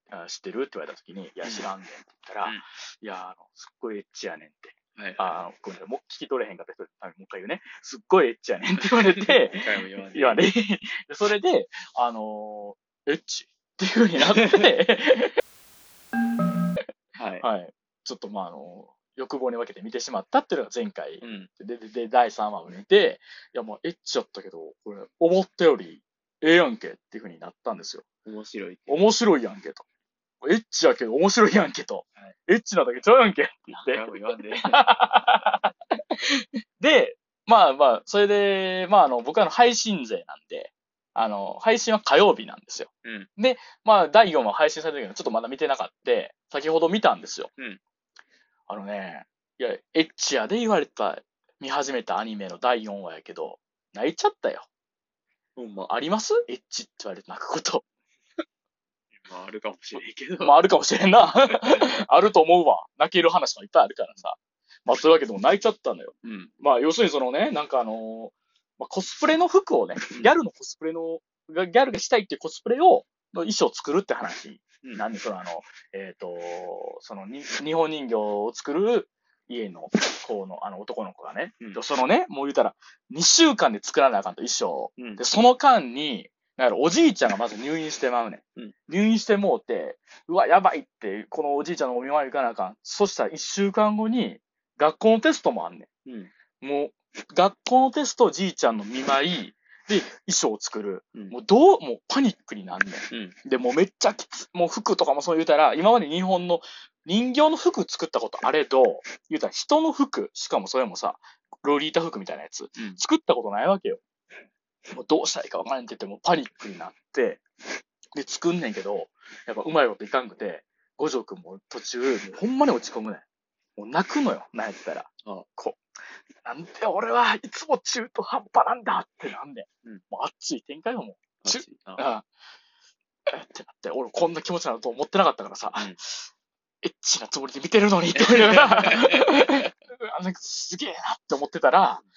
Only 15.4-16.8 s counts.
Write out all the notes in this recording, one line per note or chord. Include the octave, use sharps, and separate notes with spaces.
A#3
F3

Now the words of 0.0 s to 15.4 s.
あ知ってる？って言われた時に、いや、知らんねんって言ったら、うんいや、あの、すっごいエッチやねんって。はい。あごめんなさい、もう聞き取れへんかった人のためにもう一回言うね。すっごいエッチやねんって言われて、言わんで。いやね、でそれで、あのーエッチっていう風になって、